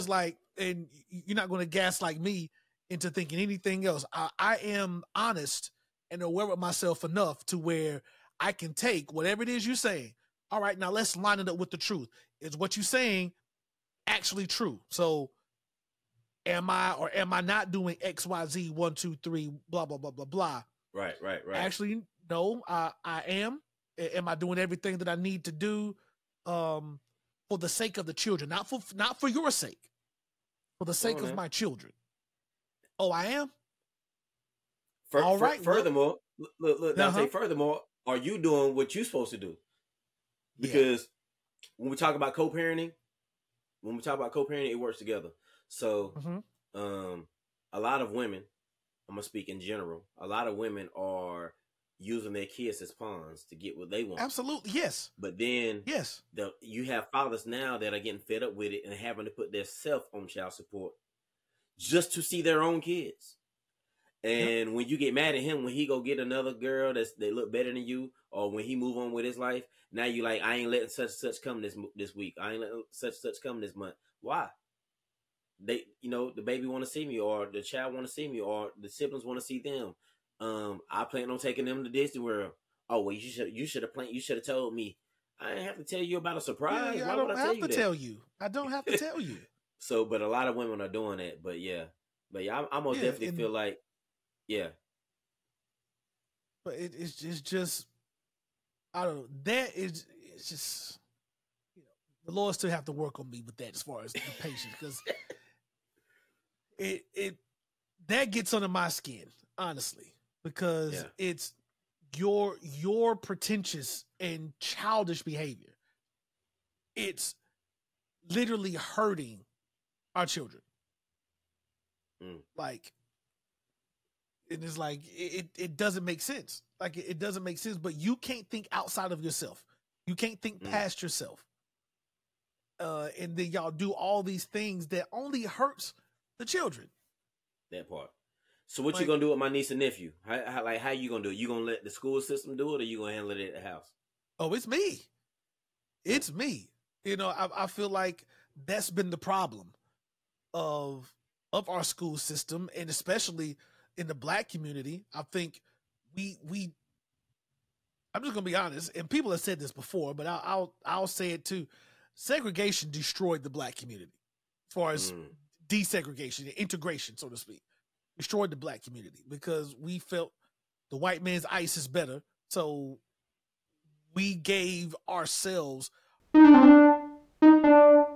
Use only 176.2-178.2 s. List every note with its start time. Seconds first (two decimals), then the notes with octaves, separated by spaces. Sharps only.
176.34 D#4
176.44 D4
176.54 C4
176.63 D4
177.42 D#4
177.64 D4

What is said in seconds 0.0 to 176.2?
it's like, and you're not going to gaslight me into thinking anything else. I, I am honest and aware of myself enough to where I can take whatever it is you're saying. All right, now let's line it up with the truth. Is what you're saying actually true. So am I or am I not doing X, Y, Z, one, two, three, blah, blah, blah, blah, blah. Right, right, right. Actually, no, I I am. Am I doing everything that I need to do um for the sake of the children, not for not for your sake, for the sake of my children? Oh, I am. All fur- right, furthermore, look, look, look Donte, Uh-huh. furthermore, are you doing what you're supposed to do? Yeah. Because when we talk about co-parenting, when we talk about co-parenting, it works together. So, Mhm. um, a lot of women, I'm gonna speak in general. A lot of women are using their kids as pawns to get what they want. Absolutely. Yes. But then Yes. the you have fathers now that are getting fed up with it and having to put their self on child support just to see their own kids. And when you get mad at him when he go get another girl that's they look better than you, or when he move on with his life, now you like I ain't letting such such come this this week. I ain't letting such such come this month. Why? They, you know, the baby want to see me, or the child want to see me, or the siblings want to see them. Um, I plan on taking them to Disney World. Oh well, you should you should have planned. You should have told me. I didn't have to tell you about a surprise. Yeah, Why I don't have to that? tell you. I don't have to tell you. So, but a lot of women are doing that. But yeah, but yeah, I, I most Yeah, definitely and- feel like, yeah, But it, it's it's just I don't know. That is it's just you know the Lord still have to work on me with that as far as the patience because it it that gets under my skin honestly because Yeah. it's your your pretentious and childish behavior. It's literally hurting our children. Mm. Like and it's like it, it, doesn't make sense. Like it, it doesn't make sense, but you can't think outside of yourself. You can't think Mm. past yourself. Uh, and then y'all do all these things that only hurts the children. that part. So what Like- you gonna do with my niece and nephew? How, how like how you gonna do it? You gonna let the school system do it, or you gonna handle it at the house? Oh, it's me. It's me. You know, I, I feel like that's been the problem of of our school system, and especially in the black community. I think we we. I'm just gonna be honest, and people have said this before, but I'll I'll, I'll say it too. Segregation destroyed the black community, as far as Mm, desegregation, integration, so to speak, destroyed the black community because we felt the white man's ice is better. So we gave ourselves